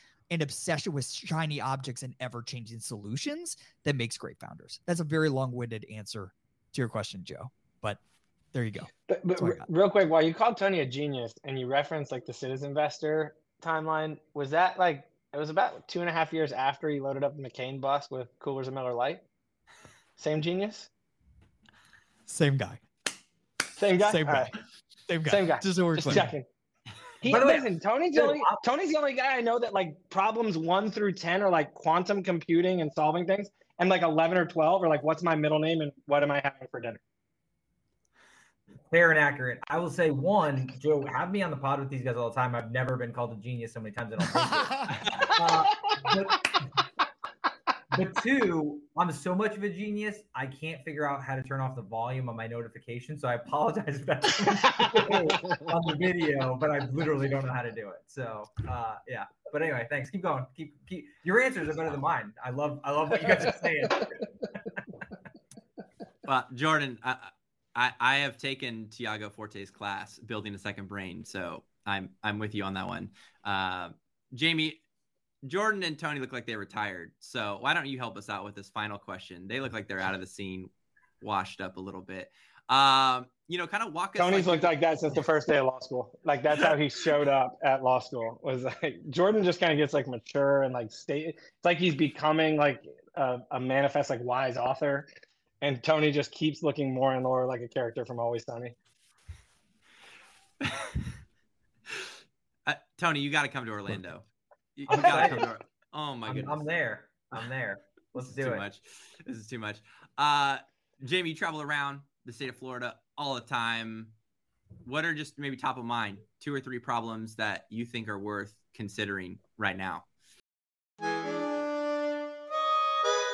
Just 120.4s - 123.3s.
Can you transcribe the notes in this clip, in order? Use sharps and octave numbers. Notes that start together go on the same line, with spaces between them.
E3 G#3 G#5
D4 D5
C#5 D#5 D#6
G#4 B4 D#5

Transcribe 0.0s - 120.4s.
an obsession with shiny objects and ever changing solutions that makes great founders. That's a very long winded answer to your question, Joe. But there you go. But, but real quick, while you called Tony a genius and you referenced like the Citizinvestor timeline, was that like it was about two and a half years after he loaded up the McCain bus with coolers of Miller Lite? Same genius? Same guy. Same guy. Same guy. Right. Same guy. Same guy. Just, so Just checking. He, but listen, Tony's the only Tony's the only guy I know that like problems one through ten are like quantum computing and solving things, and like eleven or twelve are like what's my middle name and what am I having for dinner. Fair and accurate. I will say one, Joe, have me on the pod with these guys all the time. I've never been called a genius so many times. I don't uh, but, but two, I'm so much of a genius, I can't figure out how to turn off the volume on my notification. So I apologize if that's on the video, but I literally don't know how to do it. So uh, yeah. But anyway, thanks. Keep going. Keep keep. Your answers are better than mine. I love I love what you guys are saying. well, Jordan, I, I I have taken Tiago Forte's class, building a second brain. So I'm I'm with you on that one. Uh, Jamie, Jordan and Tony look like they retired. So why don't you help us out with this final question? They look like they're out of the scene, washed up a little bit. Um, you know, kind of walk. Tony's like, looked like that since the first day of law school. Like that's how he showed up at law school. Was like Jordan just kind of gets like mature and like state. It's like he's becoming like a, a manifest like wise author, and Tony just keeps looking more and more like a character from Always Sunny. uh, Tony, you got to come to Orlando. You, you gotta come to. Oh my I'm, goodness, I'm there. I'm there. Let's this do is too it. much. This is too much. Uh, Jamie, you travel around the state of Florida all the time. What are just maybe top of mind two or three problems that you think are worth considering right now